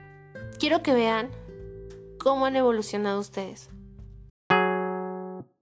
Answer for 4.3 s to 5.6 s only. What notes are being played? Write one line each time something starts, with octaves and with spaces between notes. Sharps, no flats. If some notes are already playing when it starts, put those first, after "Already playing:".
F#3 G#4